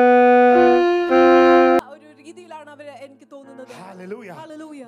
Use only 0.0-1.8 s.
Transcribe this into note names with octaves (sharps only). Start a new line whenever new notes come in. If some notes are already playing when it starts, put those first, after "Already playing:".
Already playing: B3
F4
C4 F4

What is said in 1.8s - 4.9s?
ഒരു രീതിയിലാണ് അവർ എനിക്ക് തോന്നുന്നത് Hallelujah. Hallelujah.